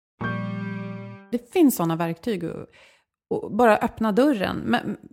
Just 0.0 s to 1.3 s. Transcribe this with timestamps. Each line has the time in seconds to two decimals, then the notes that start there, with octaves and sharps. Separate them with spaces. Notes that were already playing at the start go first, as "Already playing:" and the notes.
0.21 A#2 F3 G3 C#6 G6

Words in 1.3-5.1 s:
Det finns sådana verktyg. Och, och bara öppna dörren. Men,